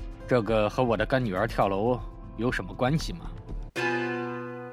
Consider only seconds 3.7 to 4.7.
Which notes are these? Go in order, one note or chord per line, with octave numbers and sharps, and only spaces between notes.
B2 B3 F4 C5 G#5 A5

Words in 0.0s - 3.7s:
这个和我的干女儿跳楼有什么关系吗？